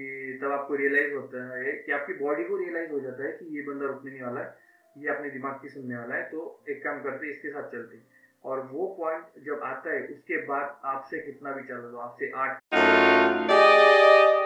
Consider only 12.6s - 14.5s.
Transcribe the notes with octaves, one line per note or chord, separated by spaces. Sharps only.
F#2 A3 D#4 F4 F#5
G4 G#4 D5 D#5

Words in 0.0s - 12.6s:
कि तब आपको रियलाइज़ होता है कि आपकी बॉडी को रियलाइज़ हो जाता है कि ये बंदा रुकने नहीं वाला है, ये अपने दिमाग की सुनने वाला है। तो एक काम करते इसके साथ चलते और वो पॉइंट जब आता है, उसके बाद आपसे कितना भी चल लो, आपसे आठ